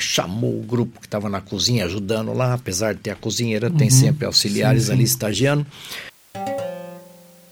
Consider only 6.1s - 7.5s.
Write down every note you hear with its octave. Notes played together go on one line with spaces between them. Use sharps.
G3
C#4
F3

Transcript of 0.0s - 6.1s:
Chamou o grupo que estava na cozinha ajudando lá, apesar de ter a cozinheira, uhum, tem sempre auxiliares sim, sim. ali estagiando.